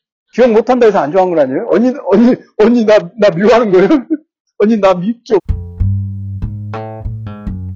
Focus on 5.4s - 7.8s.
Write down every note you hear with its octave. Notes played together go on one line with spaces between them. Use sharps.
F2
G2
G#2
A2
A2
G#2
F#2